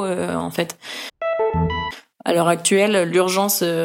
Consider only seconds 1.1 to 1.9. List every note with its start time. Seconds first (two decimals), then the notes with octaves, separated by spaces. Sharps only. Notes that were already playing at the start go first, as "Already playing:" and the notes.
1.22 E5
1.39 A4
1.54 E2
1.70 B5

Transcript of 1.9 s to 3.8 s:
à l'heure actuelle, l'urgence